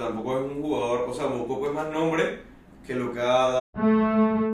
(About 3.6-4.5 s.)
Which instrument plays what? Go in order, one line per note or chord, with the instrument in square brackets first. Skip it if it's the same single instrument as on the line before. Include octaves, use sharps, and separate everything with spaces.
[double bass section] A3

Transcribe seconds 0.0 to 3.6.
tampoco es un jugador. O sea, Mococo es más nombre que lo que ha dado.